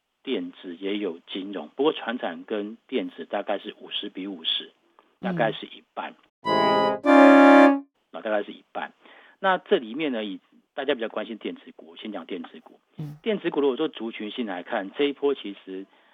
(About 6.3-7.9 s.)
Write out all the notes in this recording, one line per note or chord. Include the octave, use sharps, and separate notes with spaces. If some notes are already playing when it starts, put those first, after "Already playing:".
A1 C3 G#3 B5
C#4 D#4 F4 D5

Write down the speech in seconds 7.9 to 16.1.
啊、大概是一半。那这里面呢，以大家比较关心电子股，先讲电子股。嗯，电子股如果说族群性来看，这一波其实